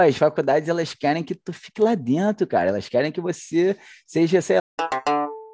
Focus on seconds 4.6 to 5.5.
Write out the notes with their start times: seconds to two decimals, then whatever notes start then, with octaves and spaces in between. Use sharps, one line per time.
4.79 E3
4.92 C3
5.07 D3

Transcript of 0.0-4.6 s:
as faculdades, elas querem que tu fique lá dentro, cara. Elas querem que você seja, sei